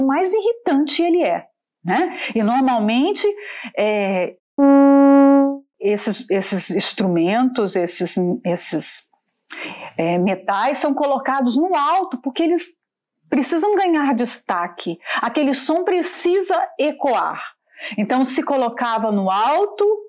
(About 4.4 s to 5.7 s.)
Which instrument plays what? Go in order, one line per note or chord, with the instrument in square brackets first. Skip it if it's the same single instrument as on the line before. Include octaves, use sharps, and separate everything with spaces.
[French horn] C#4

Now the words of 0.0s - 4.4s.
mais irritante ele é. Né? E normalmente é,